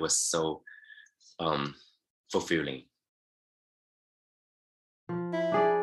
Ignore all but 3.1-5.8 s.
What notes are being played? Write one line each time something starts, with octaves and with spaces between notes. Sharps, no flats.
F3
E4
D4 G#4 D5